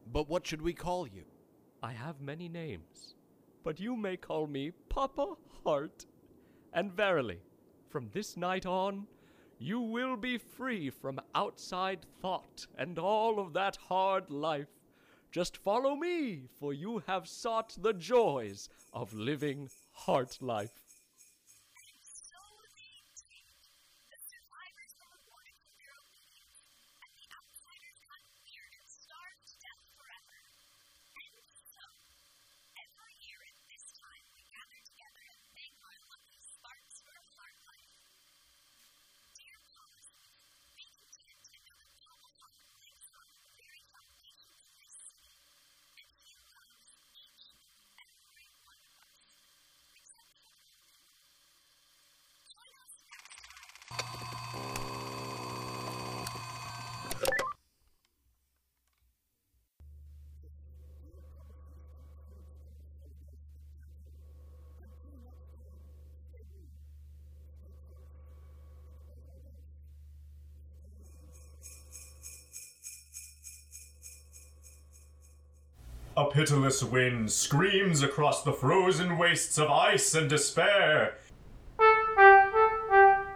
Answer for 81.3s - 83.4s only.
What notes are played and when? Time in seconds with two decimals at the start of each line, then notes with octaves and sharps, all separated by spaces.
81.80 A4
82.18 G4
82.54 A4
82.91 G4